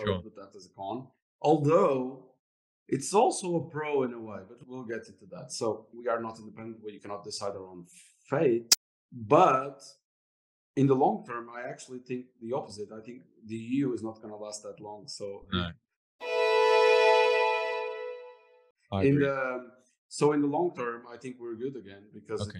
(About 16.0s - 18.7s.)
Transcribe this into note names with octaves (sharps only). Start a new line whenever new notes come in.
A4 B4 E5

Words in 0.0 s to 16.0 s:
Sure. I would put that as a con. Although it's also a pro in a way, but we'll get into that. So we are not independent we cannot decide our own fate. But in the long term, I actually think the opposite. I think the EU is not going to last that long. So no,